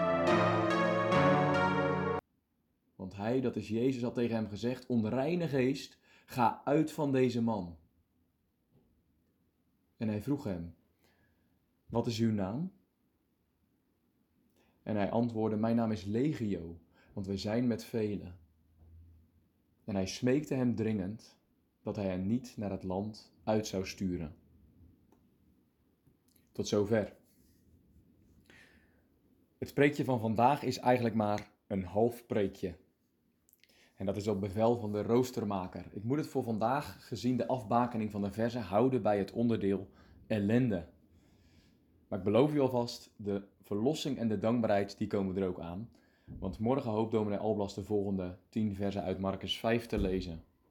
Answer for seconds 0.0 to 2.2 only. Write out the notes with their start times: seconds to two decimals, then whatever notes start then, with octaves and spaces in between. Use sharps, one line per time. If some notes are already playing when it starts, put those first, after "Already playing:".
Already playing: F2 D3 F3 D5 E5
0.27 A2 F3 D#5
0.70 C#5
1.12 F#2 D3 F#3 C#5
1.54 A#4